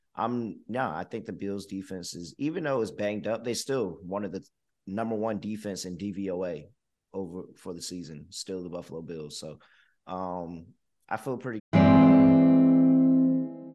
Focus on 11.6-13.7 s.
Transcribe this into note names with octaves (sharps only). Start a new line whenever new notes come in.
E3 G#3 C4 D5